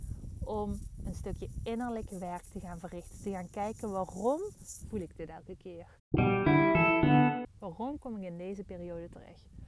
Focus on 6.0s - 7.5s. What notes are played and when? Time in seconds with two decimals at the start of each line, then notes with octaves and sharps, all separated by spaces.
6.14 D3
6.18 B2 G3
6.46 D3 E4
6.75 E3 A4
7.03 D3 B3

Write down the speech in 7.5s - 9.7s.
Waarom kom ik in deze periode terecht?